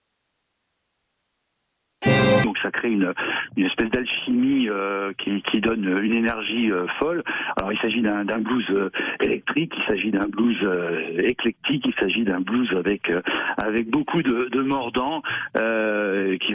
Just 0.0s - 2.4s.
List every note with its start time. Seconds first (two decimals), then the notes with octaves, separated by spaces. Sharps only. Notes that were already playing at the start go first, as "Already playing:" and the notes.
2.06 C2 A2 C#3 G4 C5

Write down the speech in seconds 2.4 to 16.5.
donc ça crée une, une espèce d'alchimie qui, qui, donne une énergie folle. Alors il s'agit d'un blues électrique, il s'agit d'un blues éclectique, il s'agit d'un blues avec avec beaucoup de, de mordants qui